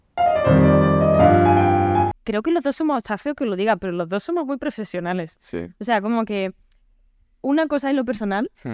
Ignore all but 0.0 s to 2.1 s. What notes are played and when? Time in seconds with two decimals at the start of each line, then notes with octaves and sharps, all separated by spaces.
0.18 F5
0.26 D#5
0.35 D5
0.44 F2 C3 D#3 G3 C5
0.63 D5
0.81 D5
1.01 D#5
1.14 D#5
1.19 G2 F3 F5
1.45 G#5
1.57 G5
1.95 G#5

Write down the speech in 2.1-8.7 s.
creo que los dos somos, está feo que lo diga, pero los dos somos muy profesionales. Sí. O sea, como que una cosa es lo personal.